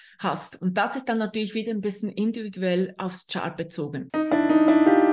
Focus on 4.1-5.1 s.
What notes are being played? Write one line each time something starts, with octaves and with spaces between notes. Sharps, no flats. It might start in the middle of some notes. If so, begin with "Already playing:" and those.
D#4
D4 E4
D#4
D4 E4
F4 G4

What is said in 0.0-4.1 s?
hast. Und das ist dann natürlich wieder ein bisschen individuell aufs Chart bezogen.